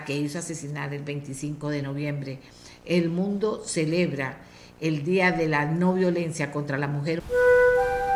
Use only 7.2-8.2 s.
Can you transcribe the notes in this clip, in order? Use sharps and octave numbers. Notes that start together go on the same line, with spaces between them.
B4
G5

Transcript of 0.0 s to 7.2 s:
que hizo asesinar el 25 de noviembre. El mundo celebra el Día de la No Violencia contra la Mujer